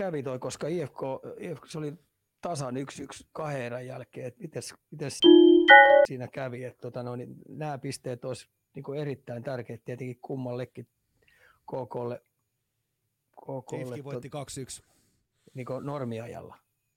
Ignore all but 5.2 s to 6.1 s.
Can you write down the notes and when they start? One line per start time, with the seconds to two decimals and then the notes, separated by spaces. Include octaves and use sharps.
5.22 D#4 F4 G7
5.68 C#5 G#5 F#6 A#6 B6 G7
5.85 C#5 D5